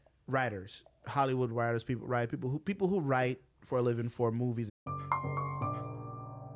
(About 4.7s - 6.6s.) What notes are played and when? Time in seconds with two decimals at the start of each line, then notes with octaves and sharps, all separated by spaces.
4.86 F#1 D6
5.12 C6
5.24 F#1
5.37 C#6
5.61 A#1 D6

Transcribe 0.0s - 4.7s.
writers, Hollywood writers, people write people who people who write for a living for movies